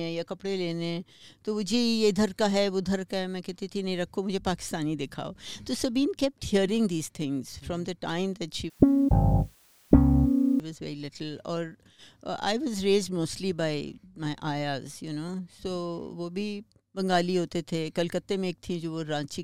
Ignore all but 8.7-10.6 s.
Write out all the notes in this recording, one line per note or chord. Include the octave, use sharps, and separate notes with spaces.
B3 C#4
G#1 F#2 C#3
C#2 C#3 B3 C#4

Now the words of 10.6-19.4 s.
was very little और I was raised mostly by my ayahs you know so वो भी बंगाली होते थे। कलकत्ते में एक थी जो वो रांची